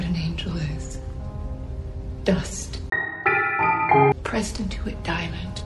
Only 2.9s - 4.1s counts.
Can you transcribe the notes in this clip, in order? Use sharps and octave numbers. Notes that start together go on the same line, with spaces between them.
A#6
E6 F6 A6 B6 D7 D#7
A5 D#6 D7
C#3 G5 C7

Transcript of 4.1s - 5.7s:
pressed into a diamond